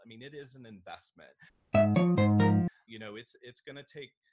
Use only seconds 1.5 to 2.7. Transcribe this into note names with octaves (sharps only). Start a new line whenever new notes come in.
G#2 E5
F3 C#5
G#2 C5
F3 A#4